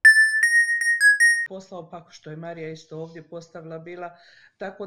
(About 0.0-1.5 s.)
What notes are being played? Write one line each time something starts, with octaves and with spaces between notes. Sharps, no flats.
A6
A#6
A#6
G#6
A#6